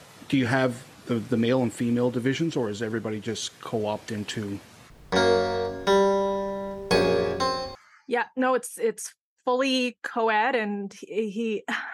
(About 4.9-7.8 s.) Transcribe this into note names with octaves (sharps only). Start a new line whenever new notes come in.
F#2 A#3
G3
A#1 F#2 G#5 C#6
C4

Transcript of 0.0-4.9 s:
do you have the, the male and female divisions, or is everybody just co-opt into?